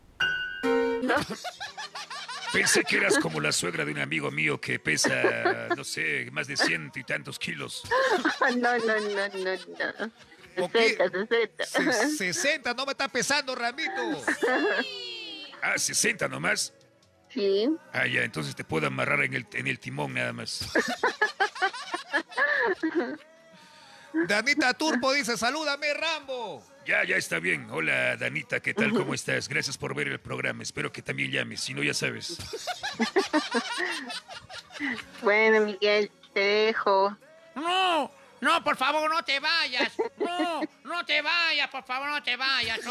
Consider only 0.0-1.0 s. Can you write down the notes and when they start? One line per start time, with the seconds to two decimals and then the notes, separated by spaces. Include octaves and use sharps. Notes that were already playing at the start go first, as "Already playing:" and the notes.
0.20 F#6 G6 F7
0.63 C4 A#4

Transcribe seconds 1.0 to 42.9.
no. Pensé que eras como la suegra de un amigo mío que pesa, no sé, más de ciento y tantos kilos. No, no, no, no, no. ¿O qué? 60, 60. Se- 60, no me está pesando, Ramito. Ah, 60 nomás. Sí. Ah, ya, entonces te puedo amarrar en el, en el timón nada más. Danita Turpo dice, salúdame, Rambo. Ya, ya está bien. Hola, Danita, ¿qué tal? ¿Cómo estás? Gracias por ver el programa. Espero que también llames. Si no, ya sabes. Bueno, Miguel, te dejo. No, no, por favor, no te vayas. No, no te vayas, por favor, no te vayas,